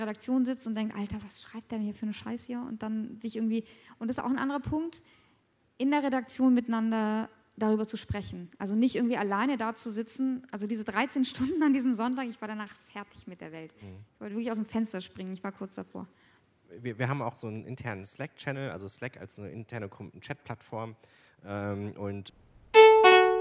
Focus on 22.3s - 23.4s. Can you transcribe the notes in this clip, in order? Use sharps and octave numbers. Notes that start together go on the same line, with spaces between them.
A4
F#4